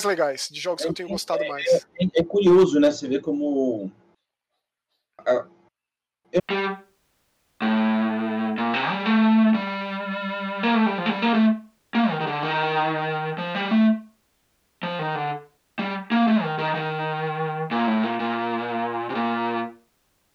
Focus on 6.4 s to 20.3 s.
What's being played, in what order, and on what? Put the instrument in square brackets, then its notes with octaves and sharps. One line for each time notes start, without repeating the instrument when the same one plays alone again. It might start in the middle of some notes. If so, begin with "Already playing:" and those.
[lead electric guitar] G3
A2
A#2
C3
G3
A3
G3
A#3
A3
G3
F3
A3
G3
A#3
A3
A#3
D#3
D#3
D3
D#3
F3
G3
A3
F3
D#3
D3
G3
A#3
A3
D#3
D#3
D#3
A#2
A2
A#2
A#2
C3
A#2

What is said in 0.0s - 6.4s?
legais, de jogos que eu tenho gostado é, mais. É, é, curioso, né? Você vê como. Eu